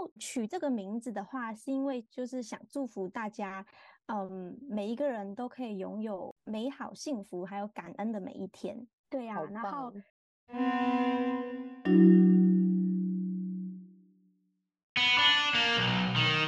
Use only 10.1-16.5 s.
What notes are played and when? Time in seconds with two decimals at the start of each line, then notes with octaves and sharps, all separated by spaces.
10.51 B3 C4
11.85 F#3 D4 E4 F#4
14.97 B3
15.18 D4
15.54 A#3
15.77 B1
16.16 D#3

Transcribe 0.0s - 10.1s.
取这个名字的话，是因为就是想祝福大家，嗯，每一个人都可以拥有美好、幸福还有感恩的每一天。对呀、好然后棒